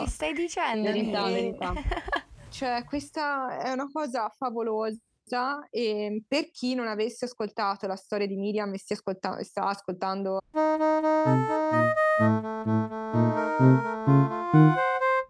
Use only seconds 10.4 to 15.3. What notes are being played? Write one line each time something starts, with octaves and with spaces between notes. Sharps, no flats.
D#4
D#4
D#4
C3 A4
D#4
A#2 D#5
D#5
A2 A3
A3
A2 A3
A3
A#2 D#4
A#4
C3 A3
A3
C#3 F4
F4
D#3 F#5
C5
C5